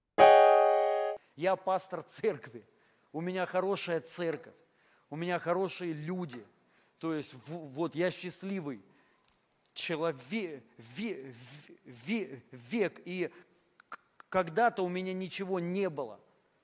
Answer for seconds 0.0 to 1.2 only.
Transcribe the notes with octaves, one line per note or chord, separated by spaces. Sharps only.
G#4 C#5 D#5 F#5 G5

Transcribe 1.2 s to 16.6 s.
Я пастор церкви, у меня хорошая церковь, у меня хорошие люди– то есть вот я счастливый человек, век, и когда-то у меня ничего не было.